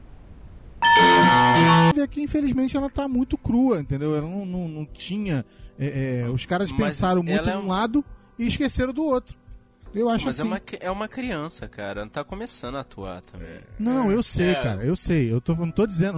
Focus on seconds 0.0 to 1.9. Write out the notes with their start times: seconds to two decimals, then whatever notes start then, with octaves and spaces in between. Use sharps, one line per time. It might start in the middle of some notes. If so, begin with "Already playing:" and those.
0.82 A#5 A6 G7
0.97 F3 A4
1.22 B2
1.55 E3
1.69 A5 C#6